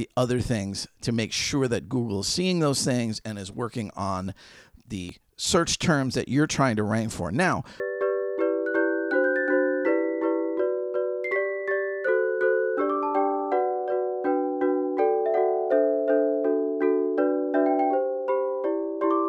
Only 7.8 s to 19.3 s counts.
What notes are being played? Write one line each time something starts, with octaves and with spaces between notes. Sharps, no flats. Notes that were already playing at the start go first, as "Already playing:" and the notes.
Already playing: G4 B4 D5 A6
G4 B4 D5
E4 G4 B4 D5
F#6
E4 G4 B4 D5 G6
D4 F#4 C5 F#6
G6
A6
D4 F#4 C5 F#6
E4 G4 B4 D5 B6
E4 G4 B4 D5
F#4 B4 D5
F#4 B4 D5
C7
G4 D5 B6
G4 D5 A6
F#4 A4 C5 F#6
F#4 A4 C5 F#6
D4 G4 D5 E6
D6
A5
D4 G4 D5 G5
F#4 B4 D5 F#5
F#4 B4 D5
D4 F#4 B4 G5
D4 F#4 B4
F#4 A4 D5 G5
E5
F#4 A4 D5 F#5
D4 A4 C5 E5
D4 A4 C5 E5
D4 F#4 A4
D4 F#4 A4
D4 F#4 B4 D5
D4 F#4 B4 D5 E5
G5
G5
G4 C5
G4 C5 B5
E4 G4 D5
E4 G4 D5 C6
D6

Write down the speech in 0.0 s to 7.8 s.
the other things to make sure that Google is seeing those things and is working on the search terms that you're trying to rank for. Now,